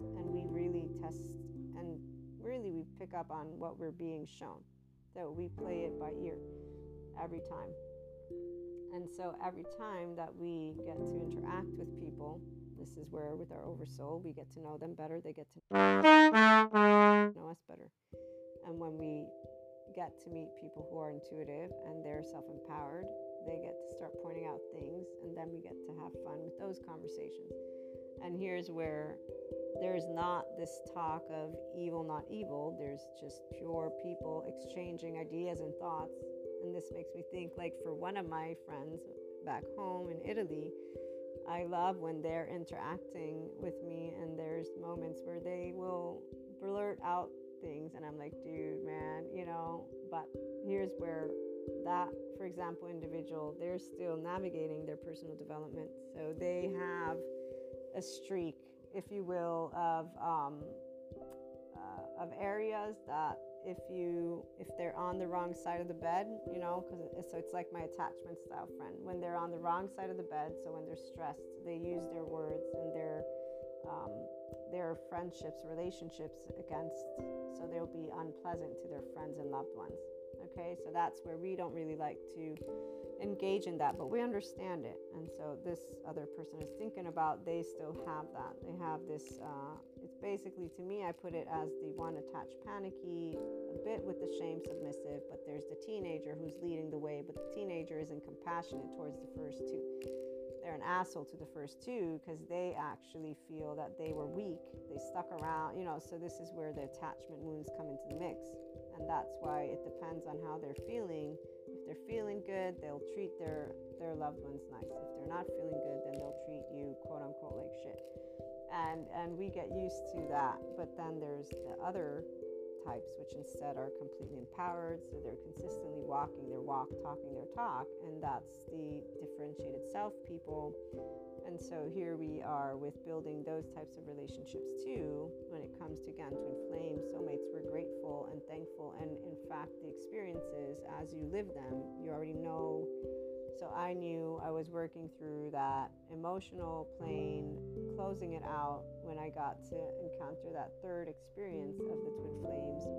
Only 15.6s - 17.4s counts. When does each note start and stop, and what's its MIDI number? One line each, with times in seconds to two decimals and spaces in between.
15.71 15.98 43
16.02 16.25 63
16.32 16.61 57
16.73 17.26 56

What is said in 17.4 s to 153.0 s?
know us better. And when we get to meet people who are intuitive and they're self empowered they get to start pointing out things, and then we get to have fun with those conversations. And here's where there's not this talk of evil, not evil. There's just pure people exchanging ideas and thoughts. And this makes me think like for one of my friends back home in Italy, I love when they're interacting with me, and there's moments where they will blurt out things, and I'm like, dude, man, you know. But here's where that, for example, individual, they're still navigating their personal development. So they have a streak, if you will, of um, uh, of areas that if you if they're on the wrong side of the bed you know because so it's like my attachment style friend when they're on the wrong side of the bed so when they're stressed they use their words and their um, their friendships relationships against so they'll be unpleasant to their friends and loved ones okay? So that's where we don't really like to engage in that but we understand it. And so this other person is thinking about they still have that. They have this uh, it's basically to me i put it as the one attached panicky a bit with the shame submissive but there's the teenager who's leading the way but the teenager isn't compassionate towards the first two. They're an asshole to the first two because they actually feel that they were weak. They stuck around you know so this is where the attachment wounds come into the mix and that's why it depends on how they're feeling. If they're feeling good they'll treat their their loved ones nice. If they're not feeling good then they'll treat you quote unquote like shit. And and we get used to that but then there's the other types which instead are completely empowered so they're consistently walking their walk talking their talk and that's the differentiated self people and so here we are with building those types of relationships too. When it comes to again twin flame soulmates, we're grateful and thankful. And in fact, the experiences as you live them, you already know. So I knew I was working through that emotional plane, closing it out when I got to encounter that third experience of the twin flames.